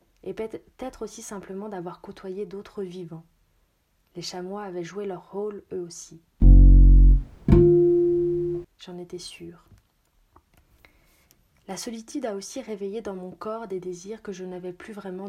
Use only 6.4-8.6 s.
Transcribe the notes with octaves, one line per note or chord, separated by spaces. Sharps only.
F#1
D#3 F4